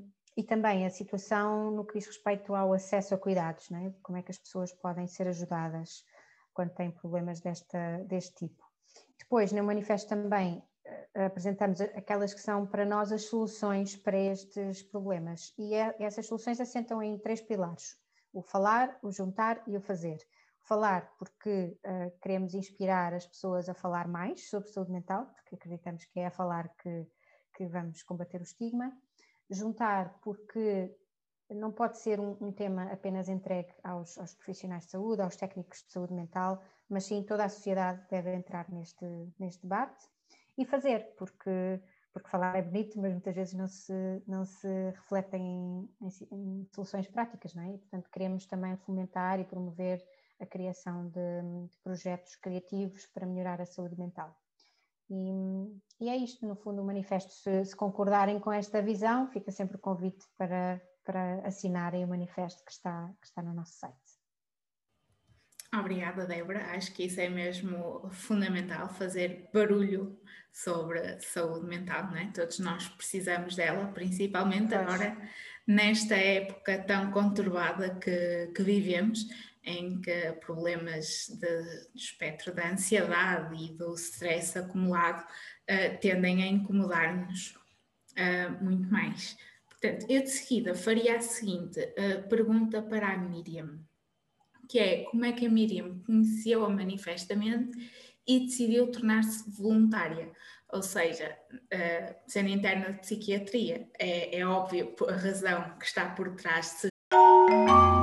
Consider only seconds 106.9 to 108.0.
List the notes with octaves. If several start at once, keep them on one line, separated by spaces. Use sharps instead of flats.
F#4 D#5 F#5 A5 A#5
A3 D#5
F2 B3 G5 C#6 D6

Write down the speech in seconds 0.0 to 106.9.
e também a situação no que diz respeito ao acesso a cuidados, é? como é que as pessoas podem ser ajudadas quando têm problemas desta, deste tipo. Depois, no manifesto também eh, apresentamos aquelas que são para nós as soluções para estes problemas e é, essas soluções assentam em três pilares: o falar, o juntar e o fazer. Falar porque uh, queremos inspirar as pessoas a falar mais sobre saúde mental, porque acreditamos que é a falar que, que vamos combater o estigma. Juntar porque não pode ser um, um tema apenas entregue aos, aos, profissionais de saúde, aos técnicos de saúde mental, mas sim toda a sociedade deve entrar neste, neste debate e fazer, porque, porque falar é bonito, mas muitas vezes não se, não se refletem em, em, em soluções práticas, não é? E, portanto, queremos também fomentar e promover a criação de, de projetos criativos para melhorar a saúde mental. E, e, é isto, no fundo, o manifesto. Se, se, concordarem com esta visão, fica sempre o convite para, para assinarem o manifesto que está, que está no nosso site. Obrigada, Débora. Acho que isso é mesmo fundamental, fazer barulho sobre saúde mental, não é? Todos nós precisamos dela, principalmente pois. agora nesta época tão conturbada que, que vivemos, em que problemas de, do espectro da ansiedade e do stress acumulado uh, tendem a incomodar-nos uh, muito mais. Portanto, eu de seguida faria a seguinte uh, pergunta para a Miriam, que é como é que a Miriam conheceu a manifestamente e decidiu tornar-se voluntária, ou seja, sendo interna de psiquiatria, é, é óbvio a razão que está por trás de se